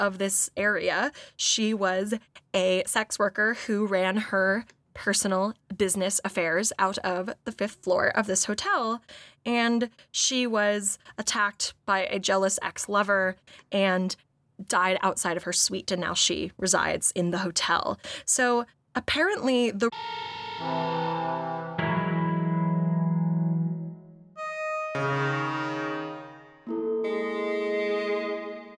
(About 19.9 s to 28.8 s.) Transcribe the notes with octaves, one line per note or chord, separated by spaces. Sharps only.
A4 A#4
C3 E3
E3 F#3 G#3 E4 A#4
D#5
C#3
D#3
A#3 E4 A4
G#3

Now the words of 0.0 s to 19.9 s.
of this area. She was a sex worker who ran her personal business affairs out of the fifth floor of this hotel. And she was attacked by a jealous ex lover and died outside of her suite. And now she resides in the hotel. So Apparently, the